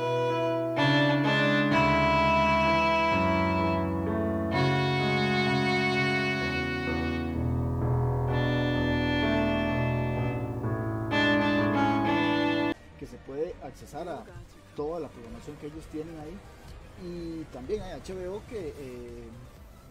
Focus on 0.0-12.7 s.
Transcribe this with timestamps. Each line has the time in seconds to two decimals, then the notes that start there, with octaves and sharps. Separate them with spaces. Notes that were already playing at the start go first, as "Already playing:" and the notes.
Already playing: B2 E4 B4
0.30 E4
0.76 C#3 D4
1.24 G#3 D4
1.71 D2 E4
2.18 G#3
2.65 E3
3.11 F#2
3.59 E3
4.06 A3
4.53 C#3 F#4
4.99 G#3
5.47 C#3
5.93 C#3
6.41 E2
6.87 E2
7.35 E1
7.82 E1
8.28 B2 D4
8.75 E2
9.22 A3
9.70 B2
10.16 A1
10.63 A2
11.11 G#3 D4
11.42 D4
11.58 A2
11.74 C#4
12.05 E3 D4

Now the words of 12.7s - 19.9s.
que se puede accesar a toda la programación que ellos tienen ahí. Y también hay HBO que, eh,